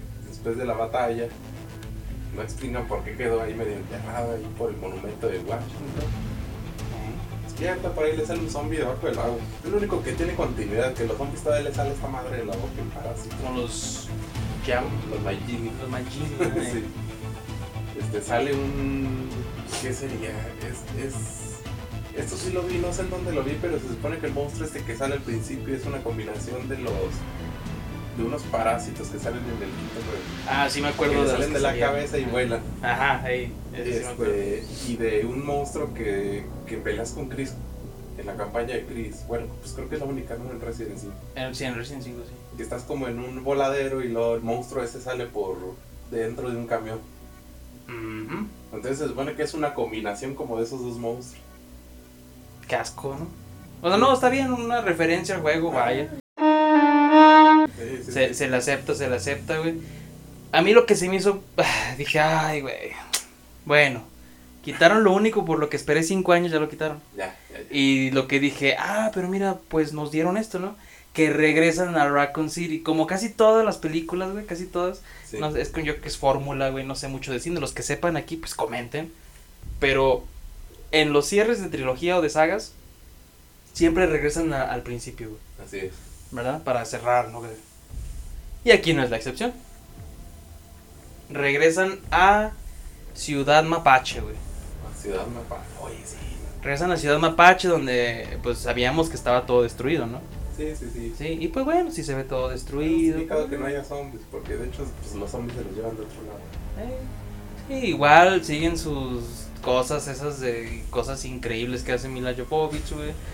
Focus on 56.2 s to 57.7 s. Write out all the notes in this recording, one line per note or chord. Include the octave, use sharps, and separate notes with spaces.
D#4
D4
D#4